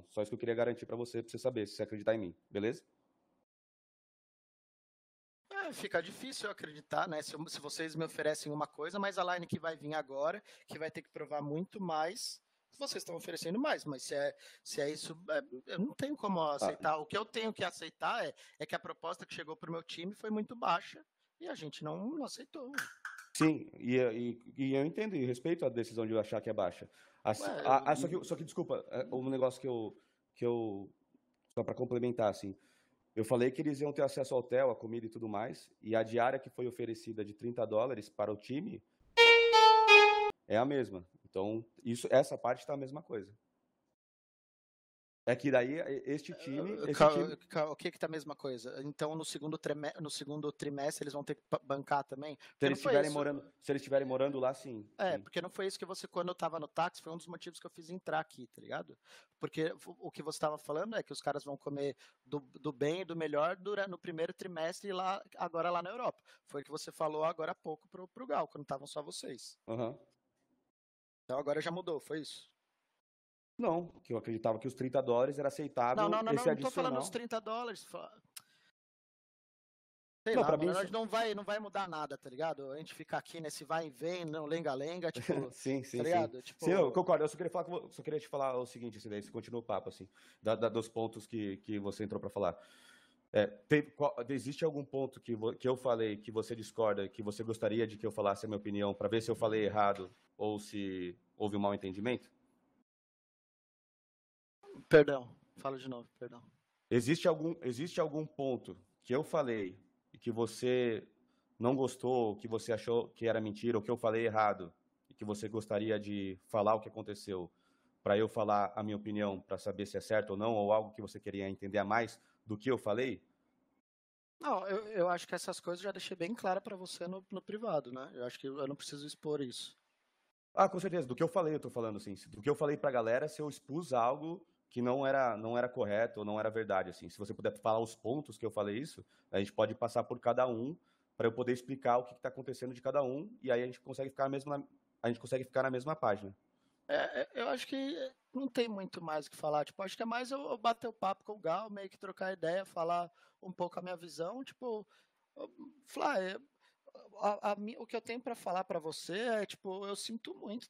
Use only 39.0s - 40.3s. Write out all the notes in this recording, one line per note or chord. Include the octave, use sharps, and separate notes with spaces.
A#4
A4
G#4